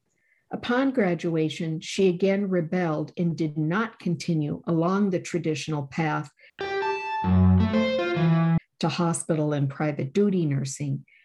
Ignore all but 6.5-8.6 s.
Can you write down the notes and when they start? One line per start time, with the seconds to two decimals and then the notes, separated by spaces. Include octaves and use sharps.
6.61 G4
6.82 A5
7.24 F#2
7.60 A3
7.74 C5
7.99 F4
8.16 E3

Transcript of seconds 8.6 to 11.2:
to hospital and private duty nursing.